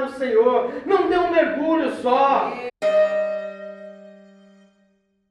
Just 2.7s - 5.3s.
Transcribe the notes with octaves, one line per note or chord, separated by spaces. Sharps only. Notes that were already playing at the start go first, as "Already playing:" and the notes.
G3 D#5